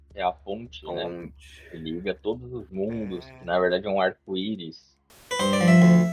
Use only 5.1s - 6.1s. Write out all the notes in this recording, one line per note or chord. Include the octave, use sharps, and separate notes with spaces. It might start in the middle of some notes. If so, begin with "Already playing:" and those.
B4
G2 C5
D5
F3
E5
D2